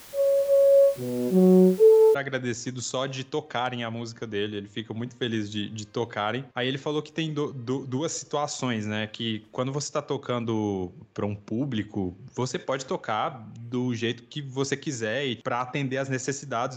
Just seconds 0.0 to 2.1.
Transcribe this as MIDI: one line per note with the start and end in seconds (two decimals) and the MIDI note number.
0.14 0.41 73
0.45 0.90 73
0.97 1.28 47
1.30 1.68 54
1.79 2.11 69